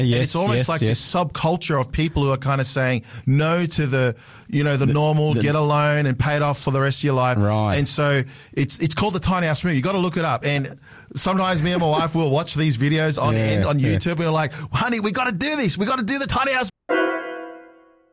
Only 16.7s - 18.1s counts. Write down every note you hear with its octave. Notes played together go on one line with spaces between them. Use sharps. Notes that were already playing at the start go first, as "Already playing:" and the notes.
E4 F#4 B4 C5 E5 F5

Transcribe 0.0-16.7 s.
And yes, it's almost yes, like yes. this subculture of people who are kind of saying no to the, you know, the, normal, the- get a loan and pay it off for the rest of your life. Right. And so it's, it's called the tiny house movie. You got to look it up. And sometimes me and my wife will watch these videos on, Yeah, end on. YouTube and we're like, honey, we got to do this. We got to do the tiny house